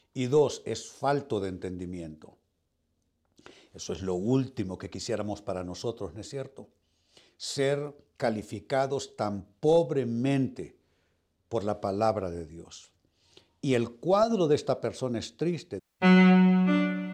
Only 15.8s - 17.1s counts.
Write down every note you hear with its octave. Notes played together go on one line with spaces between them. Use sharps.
F#3
D4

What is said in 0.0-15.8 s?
Y dos, es falto de entendimiento. Eso es lo último que quisiéramos para nosotros, ¿no es cierto? Ser calificados tan pobremente por la palabra de Dios. Y el cuadro de esta persona es triste.